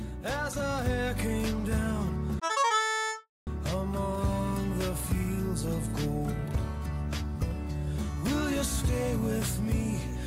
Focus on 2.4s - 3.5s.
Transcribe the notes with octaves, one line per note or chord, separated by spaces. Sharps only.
E4
A4
C#5
A#4
A4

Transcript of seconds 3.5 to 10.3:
among the fields of gold. Will you stay with me?